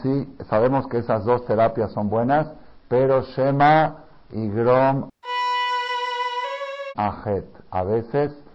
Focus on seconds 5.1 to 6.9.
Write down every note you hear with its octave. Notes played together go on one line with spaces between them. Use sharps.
B4
C#5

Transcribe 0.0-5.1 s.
sí, sabemos que esas dos terapias son buenas, pero Shema y Grom